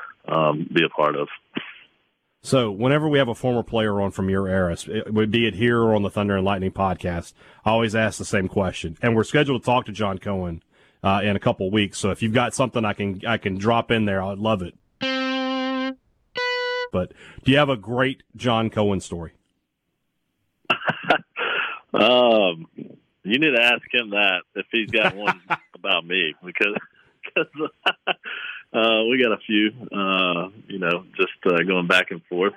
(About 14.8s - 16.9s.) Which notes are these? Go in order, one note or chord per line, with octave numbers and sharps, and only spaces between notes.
C4
B4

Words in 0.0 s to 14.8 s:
um, be a part of. So, whenever we have a former player on from your era, it would be it here or on the Thunder and Lightning podcast, I always ask the same question. And we're scheduled to talk to John Cohen uh, in a couple weeks. So, if you've got something I can I can drop in there, I'd love it.